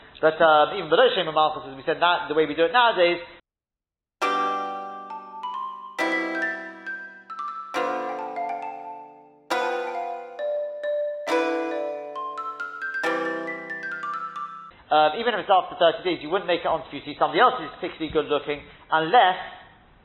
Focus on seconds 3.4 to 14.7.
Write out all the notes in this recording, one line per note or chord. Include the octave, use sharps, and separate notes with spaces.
B2 G3 D4 G4
A5
B5
C6
B2 G3 C4 E4 B6
B6
G6
A6
G6
E6
D6
E6
D3 F3 B3 C6
G5
A5
F5
G5
A5
F3 B3 F4 B4 G5
A5
G5
G5
F5
D5
D5
D3 A3 E4 B4 E5
D5
C6
E6
F6
G6
G6
E3 G3 C4 A6
A6
B6
A6
G6
F6
D6
E6
D6